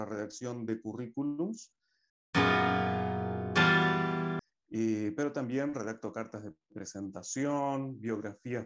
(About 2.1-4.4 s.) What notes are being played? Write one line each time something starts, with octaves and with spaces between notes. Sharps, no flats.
F#2 A#2 B3 D#4 F4 G#4
E3 G3 B3 F4 F5 A5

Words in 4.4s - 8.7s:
pero también redacto cartas de presentación, biografías